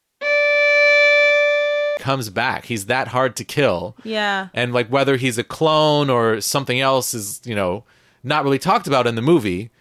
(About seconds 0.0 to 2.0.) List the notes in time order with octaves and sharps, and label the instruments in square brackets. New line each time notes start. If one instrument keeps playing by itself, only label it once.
[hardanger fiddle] D5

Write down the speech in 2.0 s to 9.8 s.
comes back. He's that hard to kill. yeah And like whether he's a clone or something else is, you know, not really talked about in the movie.